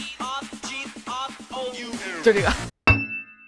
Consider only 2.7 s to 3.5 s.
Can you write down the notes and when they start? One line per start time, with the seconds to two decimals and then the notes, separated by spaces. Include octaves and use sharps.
2.87 E7